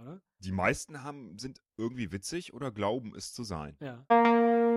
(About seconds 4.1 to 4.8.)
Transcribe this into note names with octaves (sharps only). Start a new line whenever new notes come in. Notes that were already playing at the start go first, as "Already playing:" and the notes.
Already playing: A#3
A#3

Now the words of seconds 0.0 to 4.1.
oder? Die meisten haben, sind irgendwie witzig oder glauben es zu sein. Ja.